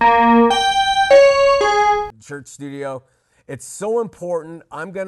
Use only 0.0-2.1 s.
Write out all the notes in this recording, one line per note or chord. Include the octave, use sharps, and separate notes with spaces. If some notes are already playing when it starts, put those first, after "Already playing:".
A#3
G5
C#5
G#4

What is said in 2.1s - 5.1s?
church studio. It's so important. I'm going